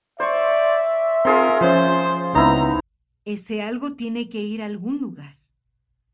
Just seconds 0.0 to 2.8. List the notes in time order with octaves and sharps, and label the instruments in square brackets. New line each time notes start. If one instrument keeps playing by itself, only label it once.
[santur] C5 C#6 [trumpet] D5 [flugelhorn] E5
[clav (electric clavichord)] C4 [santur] F4 G#4 C6 [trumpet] A#4
[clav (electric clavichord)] F3 C#4 [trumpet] C5
[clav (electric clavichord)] C#2 B3 C4 [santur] D#4 E4 [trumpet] A#5